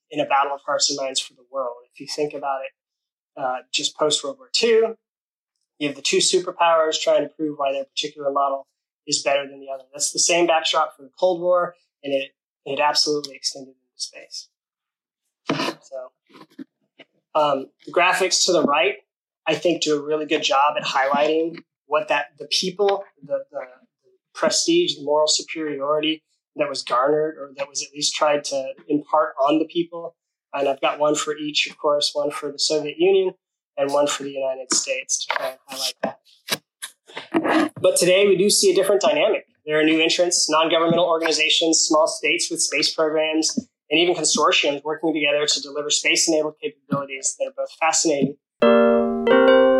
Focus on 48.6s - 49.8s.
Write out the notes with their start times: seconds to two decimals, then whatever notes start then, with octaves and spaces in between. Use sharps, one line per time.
48.62 A#3 G4 A#4 D5
49.27 A#4
49.30 C4 G4 C5
49.48 C5